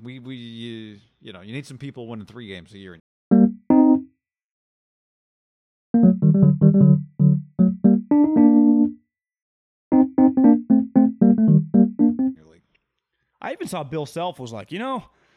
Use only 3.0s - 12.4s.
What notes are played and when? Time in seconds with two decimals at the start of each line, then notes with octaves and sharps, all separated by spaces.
3.31 G3 A#3
3.70 C4 D#4
5.94 A#3
6.03 F#3 A3
6.22 D#3 G3
6.34 G3
6.43 D3 F#3
6.61 D#3 G3
6.74 G3
6.81 D3 F#3
7.20 D3 F#3
7.59 F#3 A3
7.85 G3 A#3
8.11 D4
8.24 D#4
8.36 A#3 D4
9.92 C4 D#4
10.18 C4 D#4
10.37 C4
10.44 A#3 D4
10.70 A3 C4
10.96 A3 C4
11.22 G3 A#3
11.38 A3
11.48 D#3 G3
11.74 G3 A#3
11.99 A#3 D4
12.19 C4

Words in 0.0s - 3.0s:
We we you, you know you need some people winning three games a year in